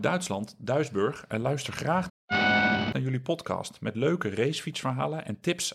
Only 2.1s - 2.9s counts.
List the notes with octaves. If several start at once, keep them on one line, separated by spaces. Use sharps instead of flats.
D2 G#2 G3 F#5